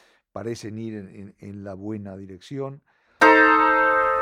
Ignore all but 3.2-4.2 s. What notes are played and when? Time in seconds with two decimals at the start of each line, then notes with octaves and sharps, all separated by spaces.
3.21 D#4 A4 C5 A#5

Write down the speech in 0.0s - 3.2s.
parecen ir en, la buena dirección.